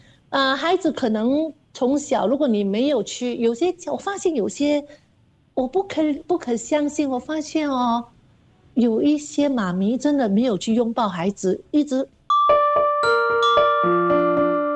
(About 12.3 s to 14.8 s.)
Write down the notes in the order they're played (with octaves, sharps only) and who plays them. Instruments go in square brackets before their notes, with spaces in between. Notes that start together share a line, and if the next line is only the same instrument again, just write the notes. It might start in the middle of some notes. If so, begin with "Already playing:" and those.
Already playing: [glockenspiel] D6
[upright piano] D5
D5
[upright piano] A#4 [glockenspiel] F6
[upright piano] A#4
[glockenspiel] D6
[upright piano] D5
F3
D4
D4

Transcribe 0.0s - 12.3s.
啊，孩子可能从小，如果你没有去，有些我发现有些。我不可不可相信，我发现哦，有一些妈咪真的没有去拥抱孩子，一直